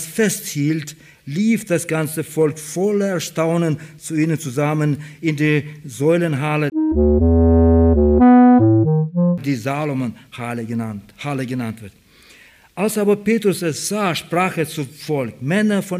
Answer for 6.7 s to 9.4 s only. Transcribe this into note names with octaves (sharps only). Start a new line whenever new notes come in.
D#4
D2
E2
D2
B3
A2
D#3
F3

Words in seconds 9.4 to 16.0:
die Salomon-Halle genannt, Halle genannt wird. Als aber Petrus es sah, sprach er zu Volk, Männer von